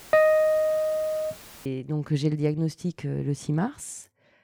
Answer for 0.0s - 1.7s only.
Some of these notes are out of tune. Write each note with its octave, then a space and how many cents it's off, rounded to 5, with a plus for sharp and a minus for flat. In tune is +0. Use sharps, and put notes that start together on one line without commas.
D#5 +0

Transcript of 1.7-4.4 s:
Donc j'ai le diagnostic euh, le 6 mars